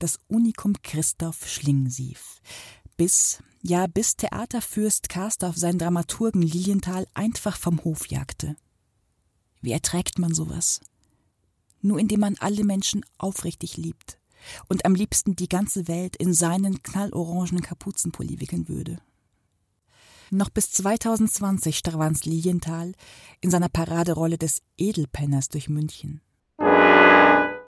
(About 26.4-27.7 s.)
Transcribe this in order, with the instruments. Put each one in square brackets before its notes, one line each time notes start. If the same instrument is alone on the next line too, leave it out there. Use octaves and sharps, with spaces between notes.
[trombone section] B1 F#2 G#3 D4 G#4 B4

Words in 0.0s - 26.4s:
das Unikum Christoph Schlingensief. Bis ja bis Theaterfürst Karsdorf seinen Dramaturgen Lilienthal einfach vom Hof jagte. Wie erträgt man sowas? Nur indem man alle Menschen aufrichtig liebt und am liebsten die ganze Welt in seinen knallorangen Kapuzenpulli wickeln würde. Noch bis 2020 stravanz Lilienthal in seiner Paraderolle des Edelpenners durch München,